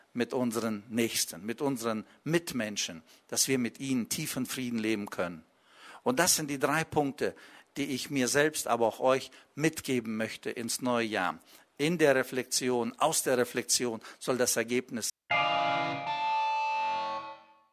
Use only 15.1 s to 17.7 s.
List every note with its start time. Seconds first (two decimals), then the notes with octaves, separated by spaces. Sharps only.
15.31 C#3 E3 D5 D#5 F5
16.07 C#5 A5